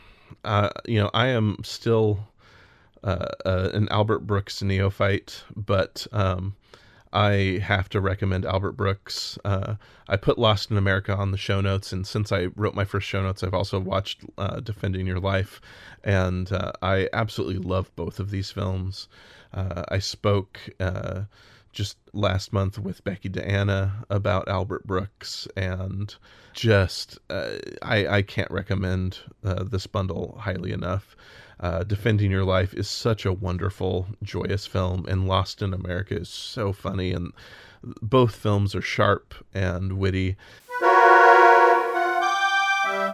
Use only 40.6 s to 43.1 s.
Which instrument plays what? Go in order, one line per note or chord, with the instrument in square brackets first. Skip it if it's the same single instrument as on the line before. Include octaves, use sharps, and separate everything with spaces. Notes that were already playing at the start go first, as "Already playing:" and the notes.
[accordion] B4
F4 F#4 A#4 B4 C#5
F4 F#5
G5 D6 G6
G3 E5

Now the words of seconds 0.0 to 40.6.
uh, you know, I am still uh, uh an Albert Brooks neophyte, but. Um, I have to recommend Albert Brooks. Uh, I put Lost in America on the show notes, and since I wrote my first show notes, I've also watched uh, Defending Your Life, and uh, I absolutely love both of these films. Uh, I spoke uh, just last month with Becky Deanna about Albert Brooks, and just uh, I, I can't recommend this bundle highly enough uh, Defending Your Life is such a wonderful, joyous film, and Lost in America is so funny. And both films are sharp and witty,